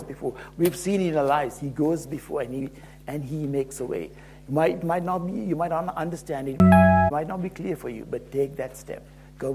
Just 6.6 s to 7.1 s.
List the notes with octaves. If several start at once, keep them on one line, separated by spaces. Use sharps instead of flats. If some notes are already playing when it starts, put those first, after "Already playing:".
Already playing: F#2 F#3 E5
G#5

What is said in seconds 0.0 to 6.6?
before. We've seen in our lives. He goes before and he, and he makes a way. It might, might not be, you might not understand it. It